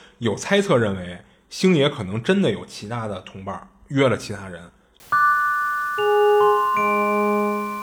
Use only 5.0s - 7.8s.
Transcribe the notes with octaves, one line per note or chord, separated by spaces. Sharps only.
D6 F#6 A6
G#4 F7
C6
G#3 D7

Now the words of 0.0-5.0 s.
有猜测认为星野可能真的有其他的同伴约了其他人，